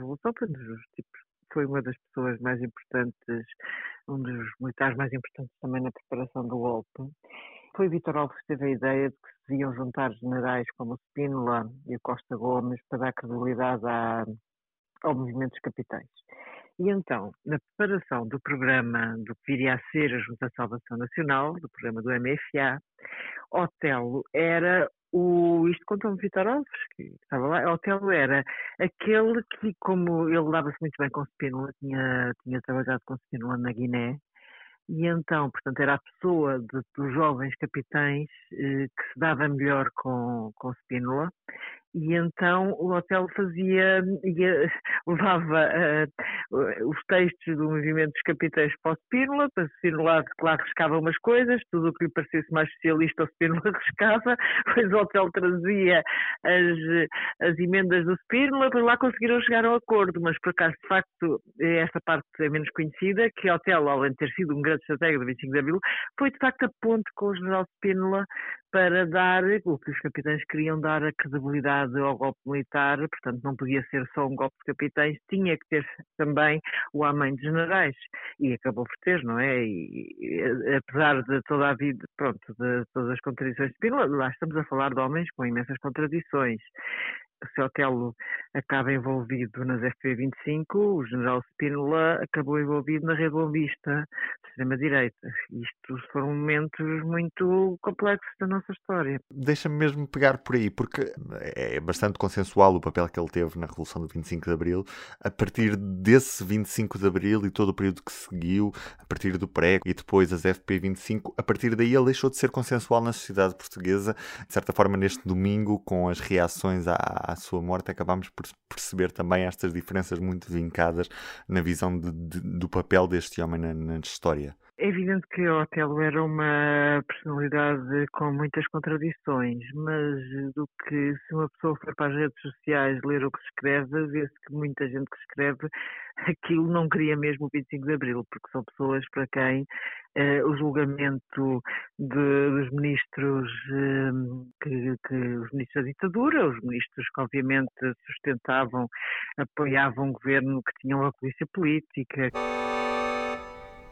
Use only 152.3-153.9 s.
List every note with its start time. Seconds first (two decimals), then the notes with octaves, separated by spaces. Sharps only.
152.34 B3 G4 A4 C#5 D5 D#6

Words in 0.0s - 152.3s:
Revolução, tipos foi uma das pessoas mais importantes, um dos militares mais importantes também na preparação do golpe. Foi Vitor Alves que teve a ideia de que se deviam juntar generais como o Spínola e o Costa Gomes para dar credibilidade à, ao movimento dos capitais. E então, na preparação do programa do que viria a ser a Junta de Salvação Nacional, do programa do MFA, Otelo era o, isto contou-me Vitor Alves, que estava lá, Otelo era aquele que, como ele dava-se muito bem com Spínola, tinha, tinha trabalhado com Spínola na Guiné, e então, portanto, era a pessoa de, dos jovens capitães eh, que se dava melhor com, com Spínola e então o hotel fazia, ia, levava uh, os textos do movimento dos capitães para o Spínola, para o Spínola lá riscava umas coisas, tudo o que lhe parecesse mais socialista o Spínola riscava, depois o hotel trazia as, as emendas do Spínola, para lá conseguiram chegar ao acordo, mas por acaso, de facto, esta parte é menos conhecida, que o hotel, além de ter sido um grande estratégia do 25 de Abril, foi de facto a ponte com o general Spínola para dar o que os capitães queriam dar a credibilidade ao golpe militar, portanto não podia ser só um golpe de capitães, tinha que ter também o amém de generais e acabou por ter, não é? E, e, apesar de toda a vida, pronto, de todas as contradições de Spínola, lá estamos a falar de homens com imensas contradições se Otelo acaba envolvido nas FP25, o general Spínola acabou envolvido na Rede Bombista, extrema-direita. Isto foram momentos muito complexos da nossa história. Deixa-me mesmo pegar por aí, porque é bastante consensual o papel que ele teve na Revolução do 25 de Abril. A partir desse 25 de Abril e todo o período que seguiu, a partir do pré e depois as FP25, a partir daí ele deixou de ser consensual na sociedade portuguesa, de certa forma neste domingo, com as reações à à sua morte, acabámos por perceber também estas diferenças muito vincadas na visão de, de, do papel deste homem na, na história. É evidente que Otelo era uma personalidade com muitas contradições, mas do que se uma pessoa for para as redes sociais ler o que se escreve, vê-se que muita gente que escreve aquilo não queria mesmo o 25 de Abril, porque são pessoas para quem eh, o julgamento de, dos ministros eh, que, que, os ministros da ditadura, os ministros que obviamente sustentavam, apoiavam um governo que tinham a polícia política,